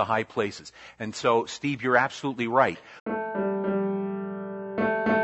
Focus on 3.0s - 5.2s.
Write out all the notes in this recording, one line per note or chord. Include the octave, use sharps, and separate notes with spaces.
A3
G3
G3
A3
A3